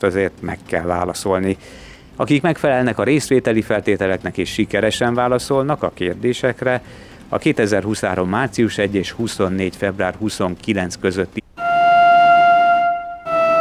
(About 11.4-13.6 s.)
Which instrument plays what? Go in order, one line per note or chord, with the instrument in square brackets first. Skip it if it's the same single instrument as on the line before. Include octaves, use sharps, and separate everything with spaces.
[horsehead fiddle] F5
E5